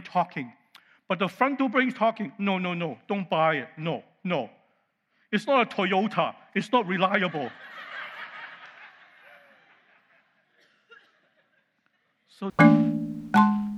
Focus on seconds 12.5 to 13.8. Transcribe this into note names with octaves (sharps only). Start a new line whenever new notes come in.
E3 A3 A#3 D4 D5
G#3 A5 C6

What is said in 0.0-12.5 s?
talking. But the frontal brain is talking, no, no, no, don't buy it. No, no. It's not a Toyota. It's not reliable. So